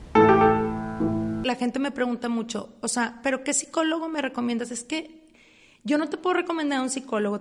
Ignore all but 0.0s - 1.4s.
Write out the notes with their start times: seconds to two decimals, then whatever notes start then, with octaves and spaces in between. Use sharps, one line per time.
0.15 A2 E3 A4
0.29 G4
0.41 A4
1.00 A2 E3